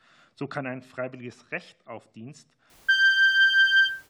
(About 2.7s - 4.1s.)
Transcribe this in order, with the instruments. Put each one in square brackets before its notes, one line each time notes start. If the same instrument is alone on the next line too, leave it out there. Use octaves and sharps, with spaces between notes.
[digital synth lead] G6